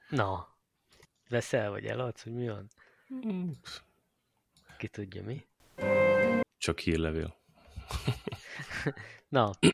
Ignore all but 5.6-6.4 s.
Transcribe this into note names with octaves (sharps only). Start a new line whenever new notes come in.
G2 C5
A#3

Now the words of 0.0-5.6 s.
Na, veszel vagy eladsz, hogy mi van? Ki tudja mi?